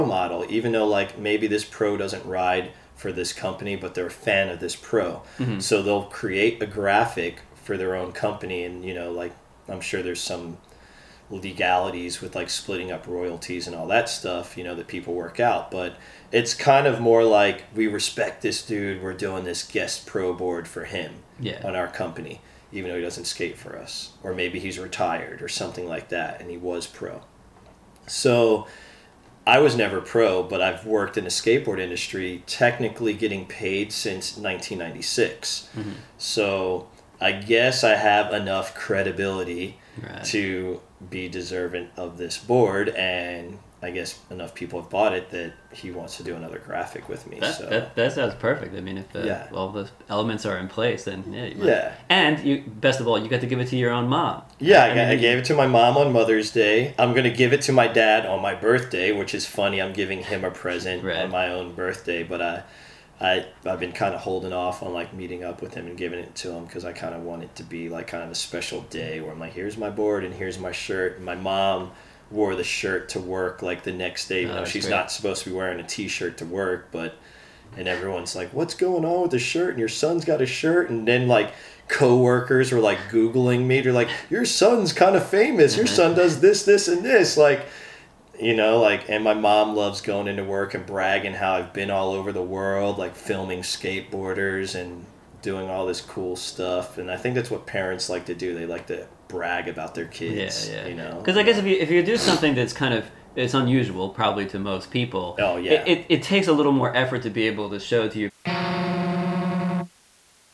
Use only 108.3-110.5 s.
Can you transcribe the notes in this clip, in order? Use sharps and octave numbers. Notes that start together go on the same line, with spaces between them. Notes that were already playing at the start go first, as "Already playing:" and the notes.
F3 F#3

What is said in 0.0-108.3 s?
model even though like maybe this pro doesn't ride for this company but they're a fan of this pro Mhm. so they'll create a graphic for their own company and you know like i'm sure there's some legalities with like splitting up royalties and all that stuff, you know, that people work out. But it's kind of more like we respect this dude. We're doing this guest pro board for him Yeah. on our company, even though he doesn't skate for us. Or maybe he's retired or something like that and he was pro. So I was never pro, but I've worked in the skateboard industry, technically getting paid since 1996. Mhm. So I guess I have enough credibility Right. to be deserving of this board, and I guess enough people have bought it that he wants to do another graphic with me. That, so that, that sounds perfect. I mean, if the, Yeah. all the elements are in place, then yeah, you might. Yeah. And you, best of all, you got to give it to your own mom. Yeah, I, I got- I gave it to my mom on Mother's Day. I'm gonna give it to my dad on my birthday, which is funny. I'm giving him a present Right. on my own birthday, but I, I I've been kind of holding off on like meeting up with him and giving it to him because I kind of want it to be like kind of a special day where I'm like, here's my board and here's my shirt. And my mom wore the shirt to work like the next day, even Oh, though that's she's great. not supposed to be wearing a T-shirt to work, but. And everyone's like, "What's going on with the shirt?" And your son's got a shirt. And then like coworkers were like googling me. They're like, "Your son's kind of famous. Your mm-hmm. son does this, this, and this." Like, you know, like, and my mom loves going into work and bragging how I've been all over the world, like filming skateboarders and doing all this cool stuff. And I think that's what parents like to do. They like to brag about their kids. Yeah, yeah. You know, Because I guess if you if you do something that's kind of it's unusual, probably to most people. Oh, yeah. It, it, it takes a little more effort to be able to show to your